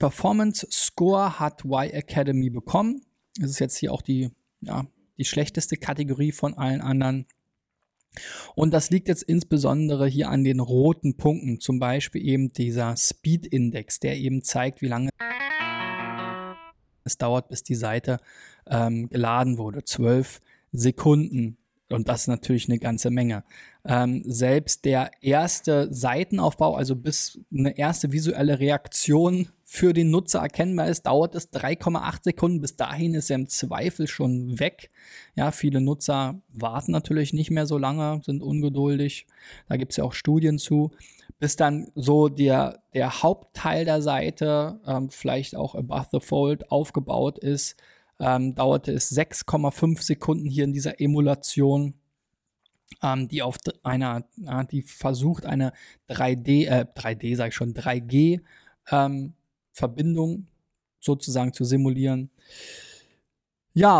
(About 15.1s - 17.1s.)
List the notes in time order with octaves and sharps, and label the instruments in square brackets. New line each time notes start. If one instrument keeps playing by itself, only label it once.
[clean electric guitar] A#3
B3
C#4
D#4
A#2 E4
F#3
A#2
F#3